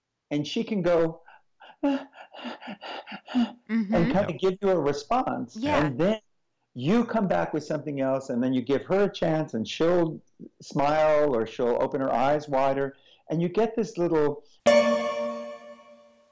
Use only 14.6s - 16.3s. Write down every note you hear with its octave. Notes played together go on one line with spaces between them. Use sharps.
A#3 D5 C#6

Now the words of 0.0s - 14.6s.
And she can go, hmm and kind of give you a response. Yeah. And then you come back with something else, and then you give her a chance, and she'll smile or she'll open her eyes wider. And you get this little,